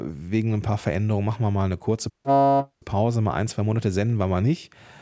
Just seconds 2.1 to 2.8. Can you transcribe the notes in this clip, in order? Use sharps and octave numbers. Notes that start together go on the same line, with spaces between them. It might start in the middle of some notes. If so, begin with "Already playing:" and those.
C#3